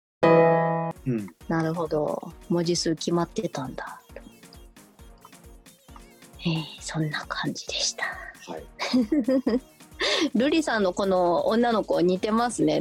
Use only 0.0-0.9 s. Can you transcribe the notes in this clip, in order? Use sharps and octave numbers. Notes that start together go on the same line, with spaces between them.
E3 D#5